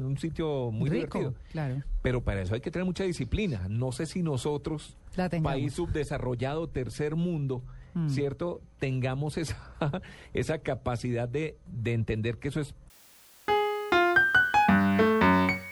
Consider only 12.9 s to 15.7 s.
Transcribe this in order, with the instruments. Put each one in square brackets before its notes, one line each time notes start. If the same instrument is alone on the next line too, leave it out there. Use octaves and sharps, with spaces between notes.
[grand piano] G#4
F4
G6
F#6
G#5
G2
A3
F#2
C#7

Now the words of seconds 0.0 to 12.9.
un sitio muy Rico, divertido. claro. Pero para eso hay que tener mucha disciplina. No sé si nosotros, La país subdesarrollado, tercer mundo, Mm. ¿cierto? Tengamos esa, esa capacidad de, de entender que eso es